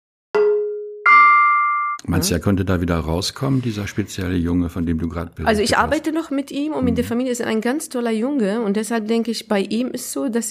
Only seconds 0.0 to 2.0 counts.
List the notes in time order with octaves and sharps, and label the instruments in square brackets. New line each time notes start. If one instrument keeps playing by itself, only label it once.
[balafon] G#4
[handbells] D6 F6 C7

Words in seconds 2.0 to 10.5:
Meinst du, er könnte da wieder rauskommen, dieser spezielle Junge, von dem du gerade bist? Also ich arbeite noch mit ihm und mit der mhm. Familie ist ein ganz toller Junge und deshalb denke ich, bei ihm ist so, dass